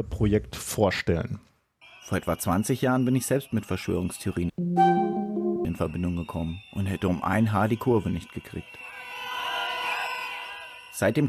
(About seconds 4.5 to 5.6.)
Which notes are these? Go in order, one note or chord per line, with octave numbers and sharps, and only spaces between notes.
F3
F4 G5
G#3
G#3
F4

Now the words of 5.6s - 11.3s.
in Verbindung gekommen und hätte um ein Haar die Kurve nicht gekriegt. Seitdem